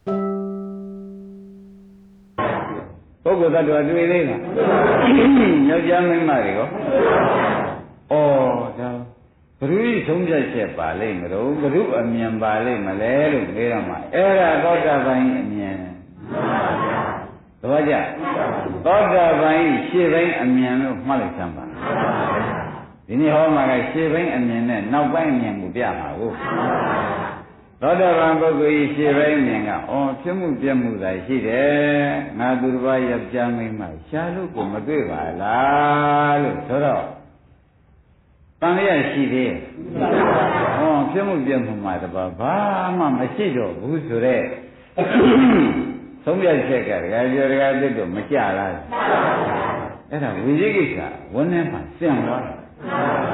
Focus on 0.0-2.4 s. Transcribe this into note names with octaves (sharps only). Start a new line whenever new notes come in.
G3 G4 E5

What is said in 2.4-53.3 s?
ပုဂ္ဂိုလ်သတ္တဝါတွေ့သေးလားယောက်ျားမိန်းမတွေရောဩဒါဘုရုဆုံးဖြတ်ချက်ပါလိမ့်မလို့ဘုရုအမြင်ပါလိမ့်မလဲလို့ပြောရမှာအဲ့ဒါသောတာပန်အမြင်သဘောကျသောတာပန်ရှေ့ပိုင်းအမြင်လို့မှတ်လိုက်စမ်းပါဒီနေ့ဟောမှာကရှေ့ပိုင်းအမြင်နဲ့နောက်ပိုင်းအမြင်ကိုပြမှာကိုသောတာပန်ပုဂ္ဂိုလ်ကြီးရှေ့ပိုင်းအမြင်ကအော်ဖြစ်မှုပြမှုသာရှိတယ်ငါသူတစ်ပါးယောက်ျားမိန်းမရှားလို့ကိုမတွေ့ပါလားလို့ဆိုတော့တန်လျက်ရှိသေးဟောဖြစ်မှုပြမှုမှာတပါးဘာမှမရှိတော့ဘူးဆိုတော့သုံးပြချက်ကဒကာကျော်ဒကာသစ်တို့မကြလားအဲ့ဒါဝိဇိကိစ္စဝန်းထဲမှာစင်သွားတာ